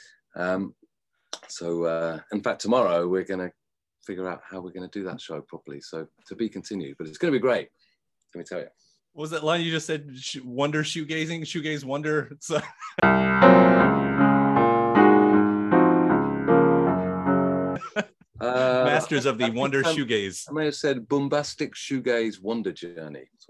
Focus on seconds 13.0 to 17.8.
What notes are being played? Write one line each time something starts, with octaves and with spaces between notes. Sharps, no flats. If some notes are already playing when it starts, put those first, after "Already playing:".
C2
A#2 F#3 C4
C#2
C#3 G#3
A#2
G#3 D#4 F#4
G#2
F3 C4 D#4 F#4
C#2
C#3 F3 A#3
F#2
C#3 F#3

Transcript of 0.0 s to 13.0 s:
Um, so, uh, in fact, tomorrow we're going to figure out how we're going to do that show properly. So, to be continued, but it's going to be great. Let me tell you. What was that line you just said? Wonder shoegazing, shoegaze wonder.